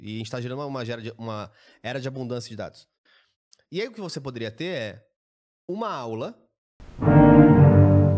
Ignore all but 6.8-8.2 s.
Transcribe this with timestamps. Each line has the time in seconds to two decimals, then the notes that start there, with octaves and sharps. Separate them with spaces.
7.01 G#1 D3 D#3 A#3
7.52 F#1 G2 D3